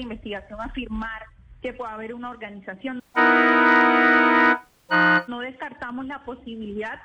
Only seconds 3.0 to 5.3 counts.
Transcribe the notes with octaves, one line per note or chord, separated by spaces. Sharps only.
B3 D#4 E4 A#4 F#5
F3 D#4 F#6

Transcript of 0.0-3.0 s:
investigación afirmar que pueda haber una organización.